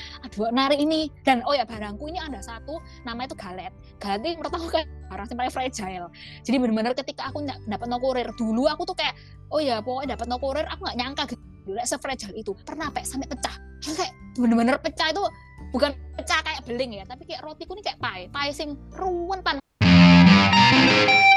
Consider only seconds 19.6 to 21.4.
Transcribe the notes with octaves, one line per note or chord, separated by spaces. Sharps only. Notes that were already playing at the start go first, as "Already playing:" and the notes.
F2 G#2
G2
B2 A#5
C4 E4
G#4 C5
G5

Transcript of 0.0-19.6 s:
aduh nari ini? Dan oh ya barangku ini ada satu nama itu galet. Galet ini menurut aku kayak barang yang paling fragile. Jadi benar-benar ketika aku dapat no kurir dulu aku tuh kayak oh ya pokoknya dapat no kurir aku nggak nyangka gitu se-fragile itu. Pernah sampai sampai pecah. Kayak benar-benar pecah itu bukan pecah kayak beling ya tapi kayak roti kuning kayak pie pie sing ruwen pan